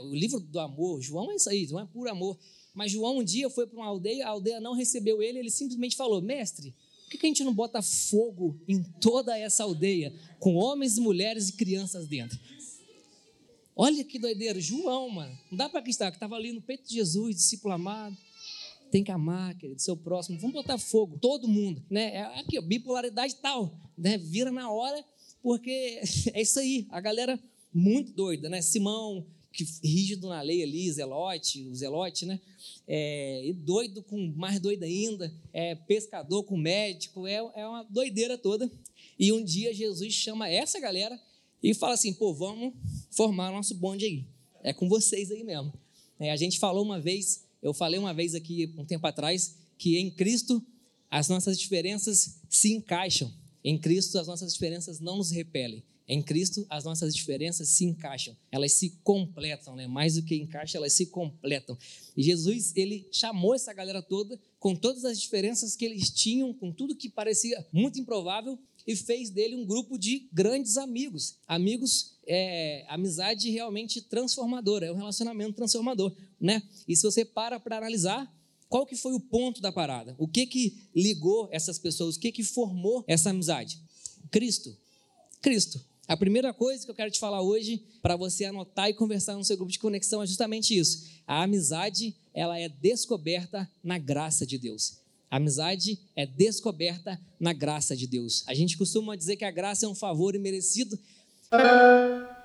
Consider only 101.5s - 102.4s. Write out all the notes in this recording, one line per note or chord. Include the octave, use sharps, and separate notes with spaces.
A#3
C4
B3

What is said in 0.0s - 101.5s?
O livro do amor. João é isso aí, João é puro amor. Mas João um dia foi para uma aldeia, a aldeia não recebeu ele, ele simplesmente falou: Mestre, que a gente não bota fogo em toda essa aldeia, com homens, mulheres e crianças dentro? Olha que doideira, João, mano. Não dá para acreditar que estava ali no peito de Jesus, discípulo amado. Tem que amar, querido, seu próximo. Vamos botar fogo, todo mundo. Né? É aqui, bipolaridade tal. Né? Vira na hora, porque é isso aí. A galera muito doida, né? Simão, que rígido na lei ali, zelote, o zelote, né? É, e doido com mais doido ainda, é, pescador com médico, é, é uma doideira toda. E um dia Jesus chama essa galera e fala assim: pô, vamos formar nosso bonde aí. É com vocês aí mesmo. É, a gente falou uma vez, eu falei uma vez aqui um tempo atrás, que em Cristo as nossas diferenças se encaixam. Em Cristo as nossas diferenças não nos repelem. Em Cristo, as nossas diferenças se encaixam, elas se completam, né? Mais do que encaixam, elas se completam. E Jesus, ele chamou essa galera toda, com todas as diferenças que eles tinham, com tudo que parecia muito improvável, e fez dele um grupo de grandes amigos. Amigos, é, amizade realmente transformadora, é um relacionamento transformador, né? E se você para para analisar, qual que foi o ponto da parada? O que que ligou essas pessoas? O que que formou essa amizade? Cristo. Cristo. A primeira coisa que eu quero te falar hoje, para você anotar e conversar no seu grupo de conexão, é justamente isso. A amizade, ela é descoberta na graça de Deus. A amizade é descoberta na graça de Deus. A gente costuma dizer que a graça é um favor imerecido.